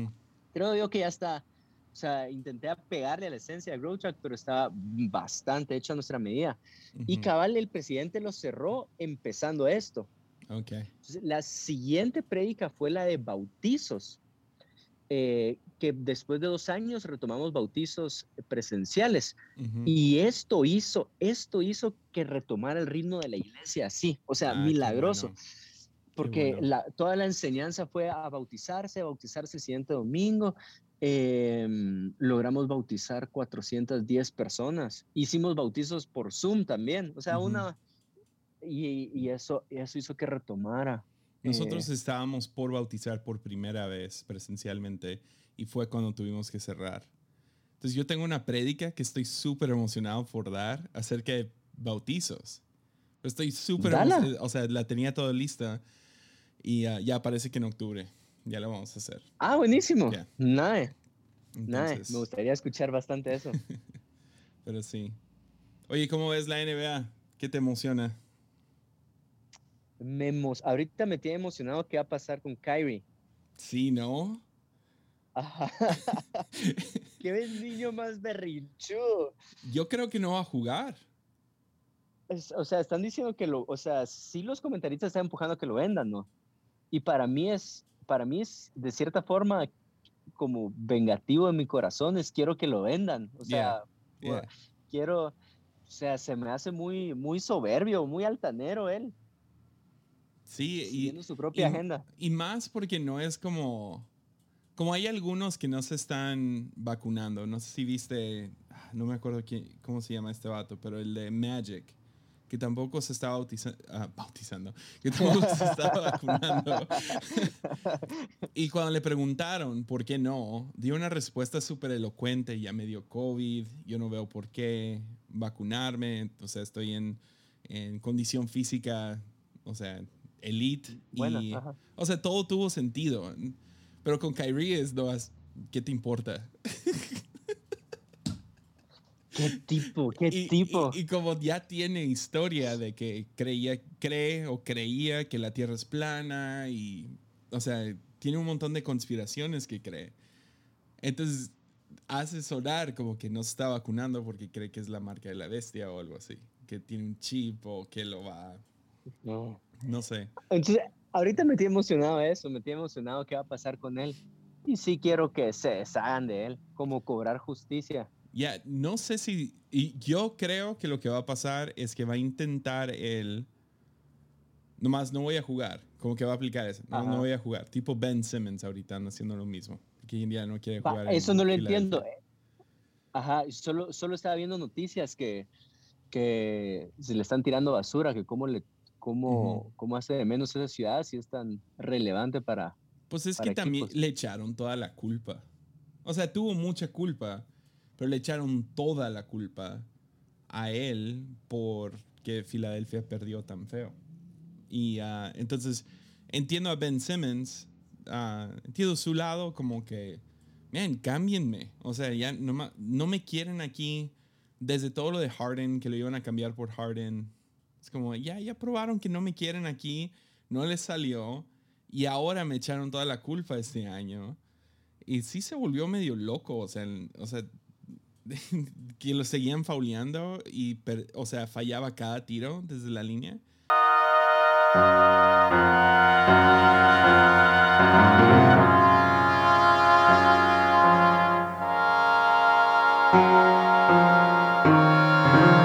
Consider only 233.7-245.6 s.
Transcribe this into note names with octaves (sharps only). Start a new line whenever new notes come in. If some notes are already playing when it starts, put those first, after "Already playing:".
Already playing: F4 A#4 D#5 F#5
F#2
F2 F4 A#4 D#5 F#5
F#2
F2
F#2
F#2
G#2
A#2
C3
A#2
F#2 G#3 C#4 F4
F#2
F3
G#3 C#4 F4 A#4 F5
F#3
F3
D#3 C4 F4 A#4 C#5 F5
C#3
D#3
F3